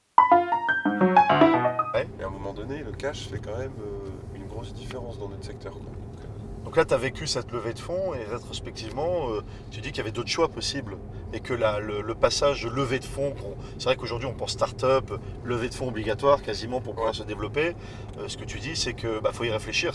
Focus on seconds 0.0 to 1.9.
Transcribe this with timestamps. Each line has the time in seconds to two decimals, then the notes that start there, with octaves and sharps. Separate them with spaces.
0.18 B5
0.31 F4
0.52 A#5
0.69 G6
0.85 G#2
1.01 F#3
1.16 G#5
1.29 D2
1.41 E4
1.53 B2
1.65 D#5
1.79 D#6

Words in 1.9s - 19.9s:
Et à un moment donné le cash fait quand même une grosse différence dans notre secteur. Quoi. Donc là, tu as vécu cette levée de fonds et rétrospectivement, euh, tu dis qu'il y avait d'autres choix possibles et que le, passage de levée de fonds, c'est vrai qu'aujourd'hui on pense start-up, levée de fonds obligatoire quasiment pour pouvoir se développer. Euh, ce que tu dis, c'est que bah, faut y réfléchir.